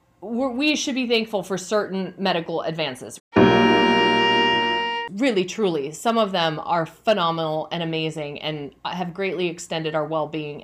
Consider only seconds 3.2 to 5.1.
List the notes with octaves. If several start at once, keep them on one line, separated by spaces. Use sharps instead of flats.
B1 A#2 G3 D#4 G4 A#4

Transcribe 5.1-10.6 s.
Really, truly, some of them are phenomenal and amazing, and have greatly extended our well-being